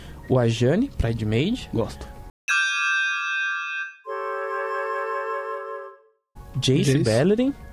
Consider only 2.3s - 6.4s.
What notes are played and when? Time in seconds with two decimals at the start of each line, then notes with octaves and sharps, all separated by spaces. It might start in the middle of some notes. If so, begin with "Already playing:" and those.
2.48 D6 F6 G6 G#6 D#7 E7
4.06 G4 A4 C#5 C6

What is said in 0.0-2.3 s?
O Ajani, Pride Mage, Gosto.